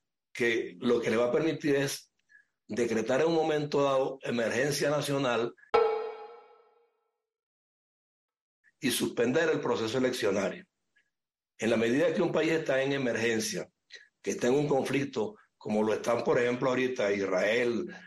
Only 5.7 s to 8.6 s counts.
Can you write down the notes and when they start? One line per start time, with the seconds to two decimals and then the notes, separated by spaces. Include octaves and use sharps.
5.74 A4 A#4 G#5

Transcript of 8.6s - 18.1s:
y suspender el proceso eleccionario. En la medida que un país está en emergencia, que está en un conflicto, como lo están, por ejemplo, ahorita Israel,